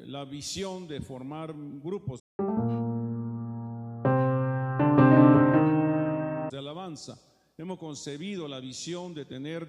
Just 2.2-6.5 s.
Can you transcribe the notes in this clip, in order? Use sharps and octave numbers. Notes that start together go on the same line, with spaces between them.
G3
A3
A#2 A#3
C3 C4
D3 D4
C3 C4
D#4
D3 D4
C3 C4
D#3 D#4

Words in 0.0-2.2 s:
la visión de formar grupos